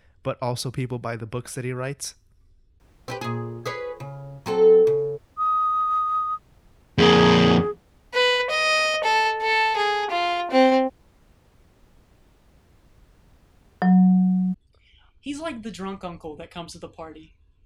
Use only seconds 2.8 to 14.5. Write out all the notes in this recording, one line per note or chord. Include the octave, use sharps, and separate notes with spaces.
C4 G4 B4
A#2 G#4
G#4 B4 C#5
C#3
F#3 C4 A4
C#3
D#6
F2 A#3 G#4
B4
D#5
A4
A4
G#4
F4
C4
F#3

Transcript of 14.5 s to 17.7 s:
he's like the drunk uncle that comes to the party.